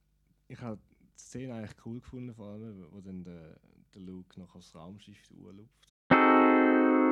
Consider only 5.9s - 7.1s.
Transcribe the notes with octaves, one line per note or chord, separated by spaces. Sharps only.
C4 D#4 F#4 G#4 A4